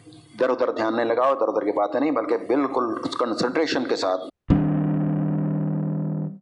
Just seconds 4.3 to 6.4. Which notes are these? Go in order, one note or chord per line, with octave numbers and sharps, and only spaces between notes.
D#3 G3 C4 D4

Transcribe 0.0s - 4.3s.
در ادھر دھیان نہیں لگاؤ، در ادھر کی باتیں نہیں، بلکہ بالکل کنسنٹریشن کے ساتھ